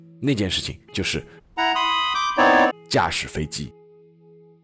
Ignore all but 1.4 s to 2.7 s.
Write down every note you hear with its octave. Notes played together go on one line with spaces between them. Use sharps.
E4 F#5 A#5
B5 C6 D#6
D6 G6
B3 C4 D#4 E4 C#5 D5